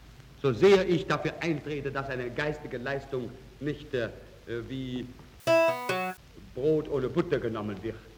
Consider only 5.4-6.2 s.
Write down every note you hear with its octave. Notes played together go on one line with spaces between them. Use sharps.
E4
B3
F#3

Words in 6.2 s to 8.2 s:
Brot ohne Butter genommen wird,